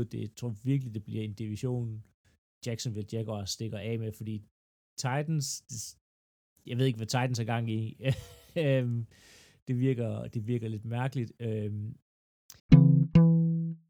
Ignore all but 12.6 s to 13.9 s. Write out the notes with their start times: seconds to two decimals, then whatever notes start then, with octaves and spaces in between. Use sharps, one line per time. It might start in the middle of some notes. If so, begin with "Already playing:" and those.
12.72 C#3 E3 C4
13.15 E3